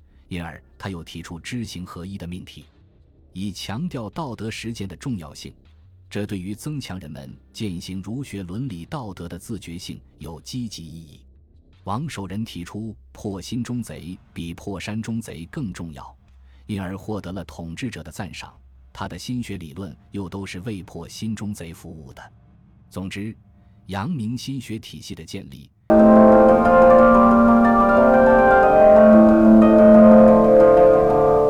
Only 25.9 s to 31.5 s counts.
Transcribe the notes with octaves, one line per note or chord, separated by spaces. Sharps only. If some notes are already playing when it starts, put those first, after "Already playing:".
Already playing: A2 A3 D#4 F4 G4
C4
A3
A#2
F3
A#2 F4
A#2
D5
A#2
G3
G3
A#3
A#3 D5
G3
F5
C3
D3 G5
C4 A5
G5
D3 F5
D3 D#5
A3
A3
A2
A2
A2
A2 D#5
A2
F3
D3
F3
F3
F3
F3
D3
D3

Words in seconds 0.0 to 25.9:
因而，他又提出知行合一的命题，以强调道德实践的重要性。这对于增强人们践行儒学伦理道德的自觉性有积极意义。王守仁提出，破心中贼比破山中贼更重要。因而获得了统治者的赞赏，他的心学理论又都是为破心中贼服务的。总之，阳明心学体系的建立，